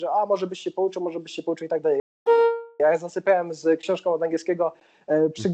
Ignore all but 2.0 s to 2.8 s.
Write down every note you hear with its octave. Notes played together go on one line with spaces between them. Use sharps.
A#4